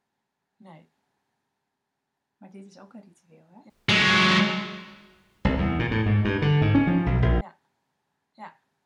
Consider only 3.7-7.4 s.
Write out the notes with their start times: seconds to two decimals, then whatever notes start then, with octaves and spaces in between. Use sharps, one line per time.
3.89 F#3 G#3
5.45 C2
5.58 E2
5.79 A#2
5.91 A2
6.06 G#2
6.25 G2
6.42 D3
6.62 G#2
6.75 C#4
6.87 F3
7.06 B1
7.22 A#1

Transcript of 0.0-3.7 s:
Nee. Maar dit is ook een ritueel, hè?